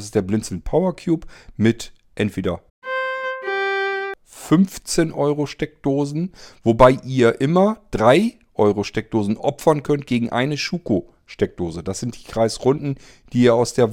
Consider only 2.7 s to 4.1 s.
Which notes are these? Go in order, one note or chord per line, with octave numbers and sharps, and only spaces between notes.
C5
G4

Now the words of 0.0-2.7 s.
ist der Blinzeln Power Cube mit entweder